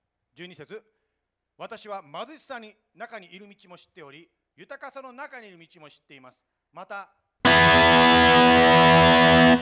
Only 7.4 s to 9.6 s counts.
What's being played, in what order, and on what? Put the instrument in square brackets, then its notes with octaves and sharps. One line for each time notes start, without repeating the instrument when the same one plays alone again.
[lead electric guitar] B3 E4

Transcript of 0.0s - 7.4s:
12節 私は貧しさに中にいる道も知っており豊かさの中にいる道も知っていますまた